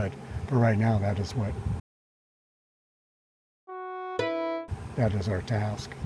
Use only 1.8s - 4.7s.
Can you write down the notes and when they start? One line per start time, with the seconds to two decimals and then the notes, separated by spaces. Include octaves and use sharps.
3.69 F#4
4.19 E4 B4